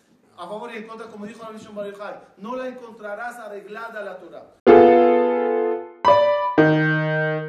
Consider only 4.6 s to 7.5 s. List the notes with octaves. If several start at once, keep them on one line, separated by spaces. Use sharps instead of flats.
B3 F4 G#4 A4
D5 B5
D#3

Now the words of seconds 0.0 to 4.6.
a favor y en contra, como dijo la Misión Bar. No la encontrarás arreglada la Torah.